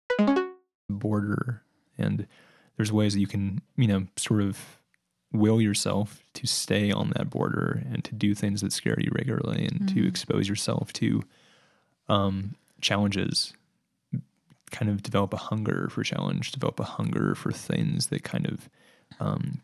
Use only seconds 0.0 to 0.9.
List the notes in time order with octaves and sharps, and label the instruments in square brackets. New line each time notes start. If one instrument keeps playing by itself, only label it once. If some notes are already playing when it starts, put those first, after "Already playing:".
[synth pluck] B4
G#3
C#4
F#4